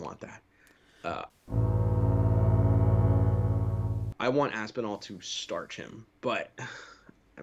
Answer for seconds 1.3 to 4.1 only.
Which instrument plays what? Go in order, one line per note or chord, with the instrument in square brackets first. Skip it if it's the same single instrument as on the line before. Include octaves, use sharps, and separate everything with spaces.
[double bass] A1 F#2